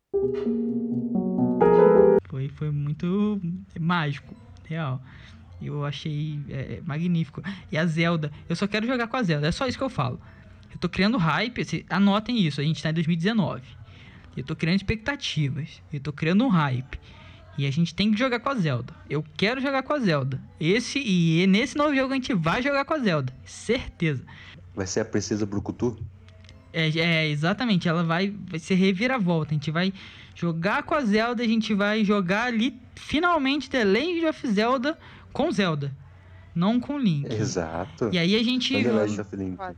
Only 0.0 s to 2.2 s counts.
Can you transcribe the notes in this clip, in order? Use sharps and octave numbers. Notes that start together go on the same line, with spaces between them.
G4
B2 G#4
A#3
B2
B2
F#3
B2
F3 G#4 A#4
A4 B4
G#3
G4 A4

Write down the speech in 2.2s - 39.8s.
Foi, foi muito mágico, real. Eu achei é, magnífico. E a Zelda, eu só quero jogar com a Zelda, é só isso que eu falo. Eu tô criando hype, assim, anotem isso, a gente tá em 2019. Eu tô criando expectativas, eu tô criando um hype. E a gente tem que jogar com a Zelda. Eu quero jogar com a Zelda. Esse e nesse novo jogo a gente vai jogar com a Zelda, certeza. Vai ser a princesa Brucutu? É, é, exatamente, ela vai, vai ser reviravolta. A gente vai jogar com a Zelda, a gente vai jogar ali finalmente The Legend of Zelda com Zelda, não com Link. Exato. E aí a gente. The Legend of Link.